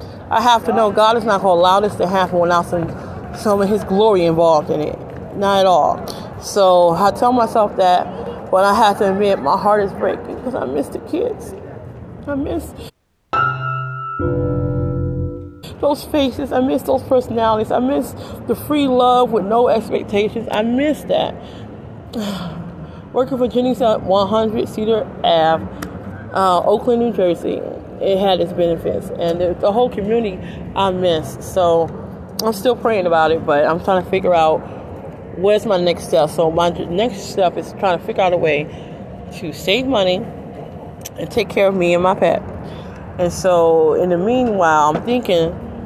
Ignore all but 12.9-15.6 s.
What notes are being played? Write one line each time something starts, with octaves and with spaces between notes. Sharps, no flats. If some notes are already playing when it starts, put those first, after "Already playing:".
C3 E6 F6
F1 F#2 A#2 D4 F4 B4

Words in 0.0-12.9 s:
I have to know God is not going to allow this to happen without some, some of His glory involved in it. Not at all. So I tell myself that, but I have to admit my heart is breaking because I miss the kids. I miss